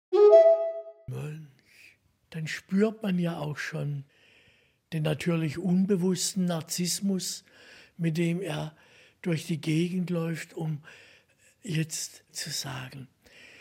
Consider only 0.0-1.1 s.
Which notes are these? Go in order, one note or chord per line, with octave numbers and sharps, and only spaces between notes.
F#4
G#4
E5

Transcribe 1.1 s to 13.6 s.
Mönch. Dann spürt man ja auch schon den natürlich unbewussten Narzissmus, mit dem er durch die Gegend läuft, um jetzt zu sagen,